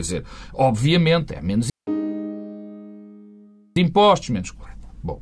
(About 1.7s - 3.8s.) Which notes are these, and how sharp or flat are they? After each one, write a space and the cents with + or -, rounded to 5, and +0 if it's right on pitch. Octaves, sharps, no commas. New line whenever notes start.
G#3 +0 D#4 +0 G4 +0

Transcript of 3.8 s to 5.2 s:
impostos, menos. Bom,